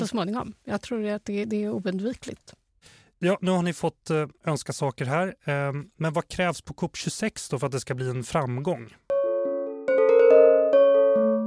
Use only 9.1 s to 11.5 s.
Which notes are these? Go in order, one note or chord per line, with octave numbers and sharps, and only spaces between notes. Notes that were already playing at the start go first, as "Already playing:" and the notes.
Already playing: C#5
F4 A4
C#4
A4
C#4 C5
A4
A4 A#4
C5
C#4 D#5
A4
C#4 C#5
A4
A3